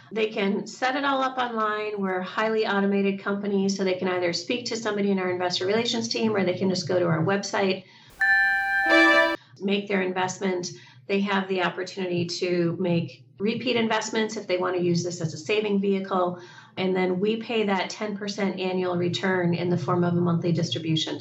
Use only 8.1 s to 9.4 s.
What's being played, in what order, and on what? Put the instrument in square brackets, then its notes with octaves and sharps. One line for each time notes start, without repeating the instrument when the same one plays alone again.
[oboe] G5 [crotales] A6
[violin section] E4 D5